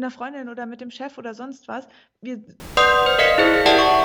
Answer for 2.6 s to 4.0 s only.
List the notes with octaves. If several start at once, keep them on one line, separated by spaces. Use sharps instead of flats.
B4 D5 F#5 C6 D#6 G6
C5
A#4 D5 D#5 F5 B6 C#7
E4 G#4 C5
G4 A#4 D5 E5 F#5 A5
C#6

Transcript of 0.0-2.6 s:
einer Freundin oder mit dem Chef oder sonst was. Wir